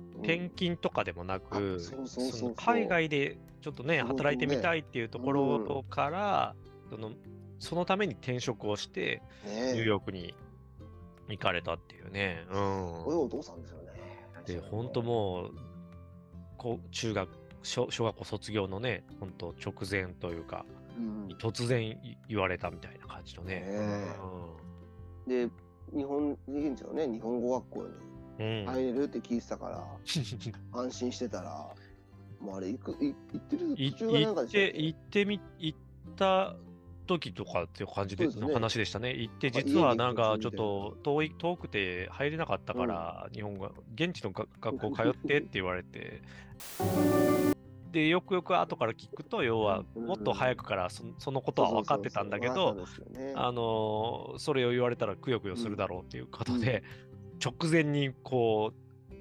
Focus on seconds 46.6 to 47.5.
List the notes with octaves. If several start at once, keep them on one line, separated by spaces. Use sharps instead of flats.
A1 A2 F#3 F#4
D4
D4
D4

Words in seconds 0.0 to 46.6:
転勤とかでもなく、海外でちょっとね、働いてみたいっていうところから、そのそのために転職をして、ねニューヨークに行かれたっていうね。これうん。お父さんですよね。で、本当もう中学小、小学校卒業のね、本当直前というか、うん、突然い言われたみたいな感じのね。ねで、日本、現地のね、日本語学校にうん。うん入れるって聞いてたから、安心してたら、もうあれ、行く、い行ってるい途中がなんか行っでしたっけ？て、行ってみ、行った時とかっていう感じでの話でしたね。行って、実はなんかちょっと遠い、遠くて入れなかったから、日本が、現地のが学校通ってって言われて、